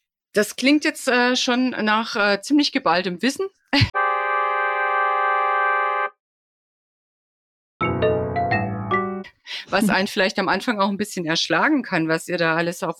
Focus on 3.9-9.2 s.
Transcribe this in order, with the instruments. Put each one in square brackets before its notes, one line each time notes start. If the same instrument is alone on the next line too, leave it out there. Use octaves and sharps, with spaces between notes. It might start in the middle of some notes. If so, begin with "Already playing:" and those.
[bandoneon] G4 G#4 C5 D5 G5
[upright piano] F#1 E2 B2 [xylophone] E6 C#7 F7
[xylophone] A4 D#5
F5
[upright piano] A1 G2 [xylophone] F#5 A#6 E7
[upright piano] G3 F#4 [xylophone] D6 B6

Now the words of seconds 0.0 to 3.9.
Das klingt jetzt äh, schon nach äh, ziemlich geballtem Wissen,